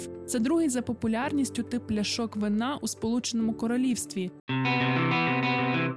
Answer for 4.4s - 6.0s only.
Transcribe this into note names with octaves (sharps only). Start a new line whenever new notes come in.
C3
B3
C3
E3
B3
C3
B3
C3
E3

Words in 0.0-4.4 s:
Це другий за популярністю тип пляшок вина у Сполученому Королівстві.